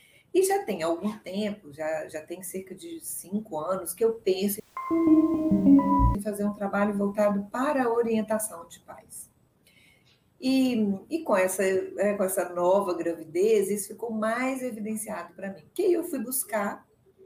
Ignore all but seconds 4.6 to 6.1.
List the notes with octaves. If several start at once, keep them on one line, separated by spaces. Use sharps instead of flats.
C6
E4
D#4
D#4
G3
C#4
B5
A#1